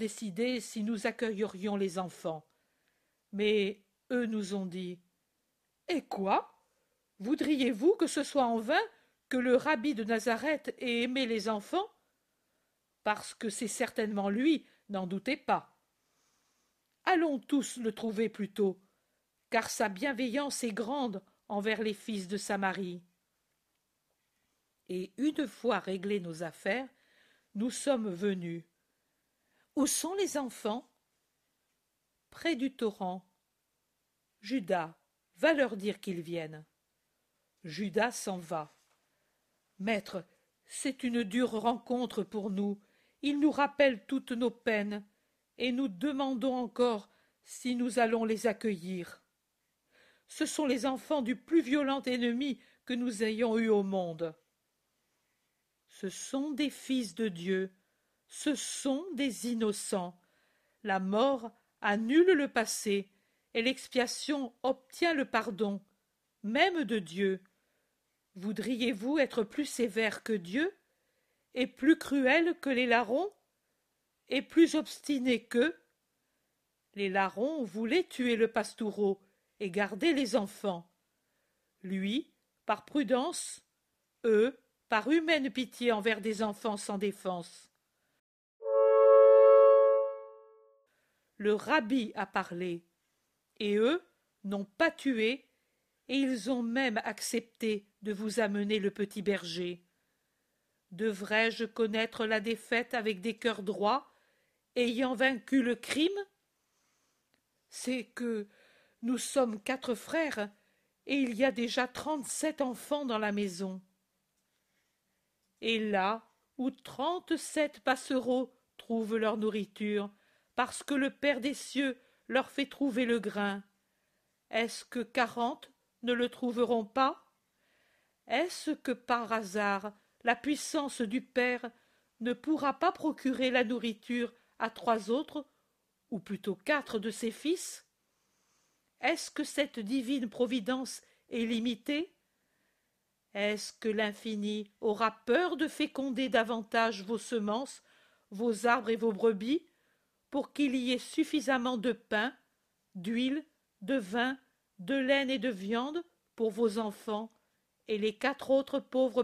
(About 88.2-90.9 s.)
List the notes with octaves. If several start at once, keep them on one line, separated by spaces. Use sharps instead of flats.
A4 C#5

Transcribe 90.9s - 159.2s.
Le rabbi a parlé, et eux n'ont pas tué, et ils ont même accepté de vous amener le petit berger. Devrais-je connaître la défaite avec des cœurs droits, ayant vaincu le crime C'est que nous sommes quatre frères, et il y a déjà trente-sept enfants dans la maison. Et là, où trente-sept passereaux trouvent leur nourriture, parce que le Père des cieux leur fait trouver le grain. Est-ce que quarante ne le trouveront pas? Est-ce que par hasard la puissance du Père ne pourra pas procurer la nourriture à trois autres, ou plutôt quatre de ses fils? Est-ce que cette divine providence est limitée? Est-ce que l'infini aura peur de féconder davantage vos semences, vos arbres et vos brebis, pour qu'il y ait suffisamment de pain, d'huile, de vin, de laine et de viande pour vos enfants et les quatre autres pauvres